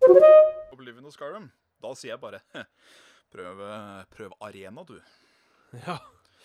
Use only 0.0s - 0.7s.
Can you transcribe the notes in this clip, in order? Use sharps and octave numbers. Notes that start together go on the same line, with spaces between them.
C5
F#4
C#5
D#5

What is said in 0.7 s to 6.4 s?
Oblivion og Skyrim. Da sier jeg bare prøv, prøv arena, du. Ja.